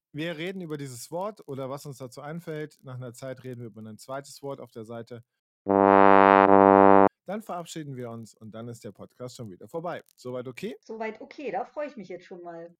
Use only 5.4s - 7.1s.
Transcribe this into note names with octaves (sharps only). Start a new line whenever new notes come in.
G2
G2